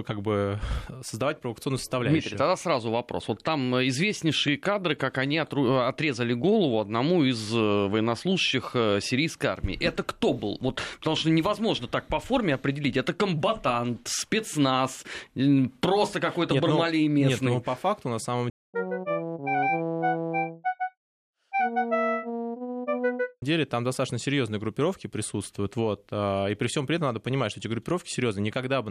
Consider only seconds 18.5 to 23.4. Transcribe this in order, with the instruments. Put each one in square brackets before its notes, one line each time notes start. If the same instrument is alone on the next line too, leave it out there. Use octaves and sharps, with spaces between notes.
[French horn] F#3 [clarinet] A#4
[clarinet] B4
[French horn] E3 [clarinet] D5
[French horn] C#3
[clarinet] G5
F#5
G5
[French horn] E3
[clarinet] F#5
G5
F#5
F#5
G5
[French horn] A#3 [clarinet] F#5
[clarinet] F#5
E5
[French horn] A#3
B3
[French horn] B3 [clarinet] D5
[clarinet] B4
B4